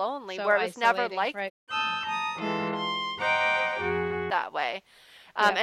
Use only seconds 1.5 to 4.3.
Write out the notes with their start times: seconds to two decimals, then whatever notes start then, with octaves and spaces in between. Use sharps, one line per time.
1.70 A5 D#6 E6 G6
2.06 A5 A#5 D#6
2.40 E3 G#3 F4 A4
2.76 C6
3.21 C5 D#5 F#5 G5 A#5 D6
3.81 F2 F#4 G#4